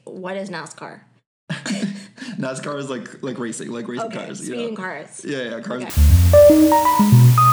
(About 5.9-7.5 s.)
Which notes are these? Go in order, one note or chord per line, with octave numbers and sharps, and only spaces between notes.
D2
F2
D5
D#4
A#5
B5
G#3
B2
D#6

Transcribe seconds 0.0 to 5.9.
What is NASCAR? NASCAR is like like racing, like racing Okay, cars. you speeding know? cars. Yeah, yeah, cars Okay.